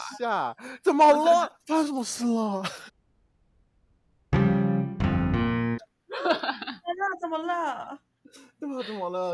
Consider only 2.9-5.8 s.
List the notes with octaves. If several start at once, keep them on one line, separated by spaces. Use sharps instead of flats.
C#3 F3 G3
G1 F2
A#2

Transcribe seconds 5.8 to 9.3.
那 怎么了？怎么怎么了？